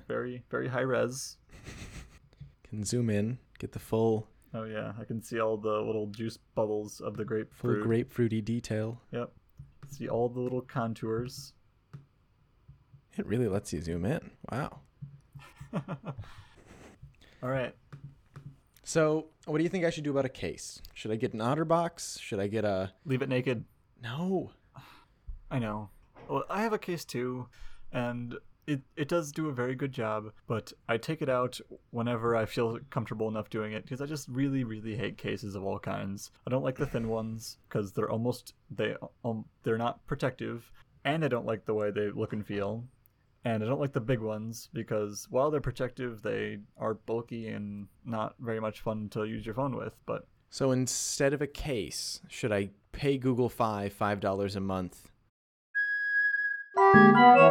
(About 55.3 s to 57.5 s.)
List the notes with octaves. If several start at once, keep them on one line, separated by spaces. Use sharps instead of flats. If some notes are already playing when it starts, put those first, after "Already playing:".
G#6
G4 F5 B5
D3 G#3 A#3 G#6
B3 B5 F6
E3 C#5 E7